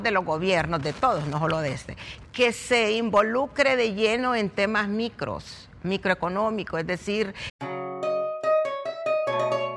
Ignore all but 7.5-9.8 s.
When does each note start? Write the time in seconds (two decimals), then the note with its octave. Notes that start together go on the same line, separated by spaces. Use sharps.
7.61 C#3 F#3
8.03 D#5
8.43 D#5
8.65 C#5
8.85 E5
9.06 D#5
9.27 B2 C#5
9.32 A3
9.39 D#5
9.52 C#5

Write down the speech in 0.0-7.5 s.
de los gobiernos, de todos, no solo de este, que se involucre de lleno en temas micros microeconómico, es decir,